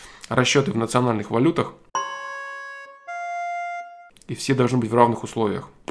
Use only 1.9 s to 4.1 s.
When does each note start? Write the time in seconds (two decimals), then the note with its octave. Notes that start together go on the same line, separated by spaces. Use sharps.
1.95 C#5 C6
3.08 F5